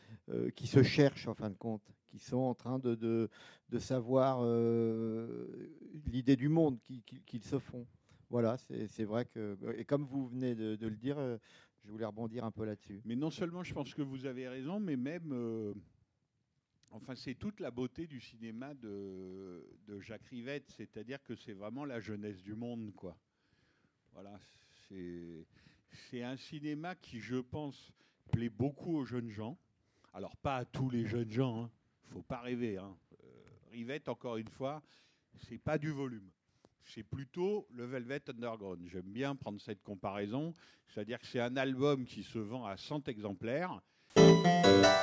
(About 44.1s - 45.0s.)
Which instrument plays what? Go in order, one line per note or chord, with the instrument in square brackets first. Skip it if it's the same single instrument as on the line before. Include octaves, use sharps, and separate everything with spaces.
[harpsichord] A1 A2 G3 A4 B5
B5
F3
G2 A#2 B4 C#5
D5 E5 F#5 G5 A#5 B5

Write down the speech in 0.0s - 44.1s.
euh, qui se cherchent en fin de compte, qui sont en train de, savoir l'idée du monde qu'ils se font. Voilà, c'est vrai que. Et comme vous venez de, le dire, euh, je voulais rebondir un peu là-dessus. Mais non seulement je pense que vous avez raison, mais même, euh, enfin, c'est toute la beauté du cinéma de, Jacques Rivette, c'est-à-dire que c'est vraiment la jeunesse du monde, quoi. Voilà, c'est c'est un cinéma qui, je pense, plaît beaucoup aux jeunes gens. Alors pas à tous les jeunes gens, hein. faut pas rêver. Hein. Euh, Rivette, encore une fois, c'est pas du volume. C'est plutôt le Velvet Underground. J'aime bien prendre cette comparaison. C'est-à-dire que c'est un album qui se vend à 100 exemplaires,